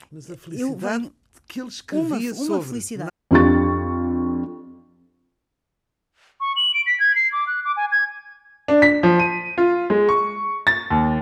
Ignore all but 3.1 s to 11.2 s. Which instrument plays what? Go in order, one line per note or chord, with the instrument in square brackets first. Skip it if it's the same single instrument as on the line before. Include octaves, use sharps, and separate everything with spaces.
[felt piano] F2 D4 F4 G4 C#6 A6
[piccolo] C#6
F#7
D7
B6
G#6
C7
D6
F#6
D6
G#5
G#6
[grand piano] D4
B6
F3
D#7
F4
G#3
C#6
A6
D#2